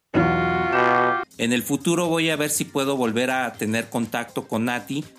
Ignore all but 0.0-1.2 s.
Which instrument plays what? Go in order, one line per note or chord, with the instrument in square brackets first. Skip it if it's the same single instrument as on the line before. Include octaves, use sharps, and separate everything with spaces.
[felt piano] B1 E2 [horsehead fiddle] F4 F#4
[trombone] B2 [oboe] G4 [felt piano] E7